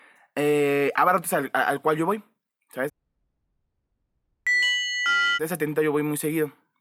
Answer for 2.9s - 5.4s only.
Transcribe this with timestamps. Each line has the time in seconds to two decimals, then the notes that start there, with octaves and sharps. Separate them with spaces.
4.47 B6
4.63 F#7
5.06 F6